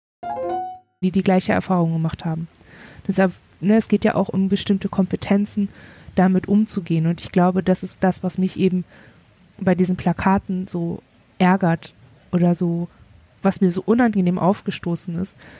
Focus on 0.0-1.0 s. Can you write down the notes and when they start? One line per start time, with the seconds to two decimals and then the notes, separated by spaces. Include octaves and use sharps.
0.23 F5
0.29 G#5
0.36 C5
0.43 F4
0.49 F#5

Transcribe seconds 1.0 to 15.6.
die die gleiche Erfahrung gemacht haben. Deshalb, ne, es geht ja auch um bestimmte Kompetenzen, damit umzugehen. Und ich glaube, das ist das, was mich eben bei diesen Plakaten so ärgert oder so, was mir so unangenehm aufgestoßen ist,